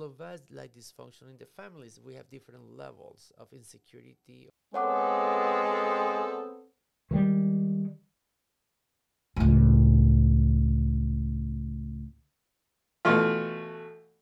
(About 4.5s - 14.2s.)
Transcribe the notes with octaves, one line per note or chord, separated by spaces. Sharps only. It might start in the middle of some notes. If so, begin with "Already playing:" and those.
G#3 B3 C4 A4 C#5 F#5 D6
D#3 E3 G3 G#3
C#2 A2
B2 E3 A3 F4